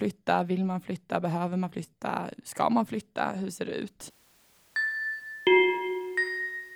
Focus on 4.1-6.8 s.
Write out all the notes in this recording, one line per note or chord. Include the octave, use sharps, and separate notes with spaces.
A6
F#4
A#6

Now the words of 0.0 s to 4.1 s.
flytta? Vill man flytta? Behöver man flytta? Ska man flytta? Hur ser det ut?